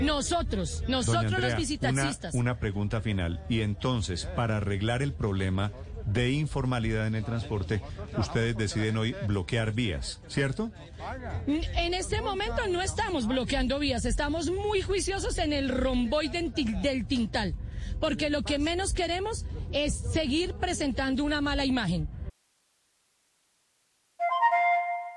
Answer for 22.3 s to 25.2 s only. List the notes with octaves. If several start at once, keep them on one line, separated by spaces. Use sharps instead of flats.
F5
C6
A#5
F5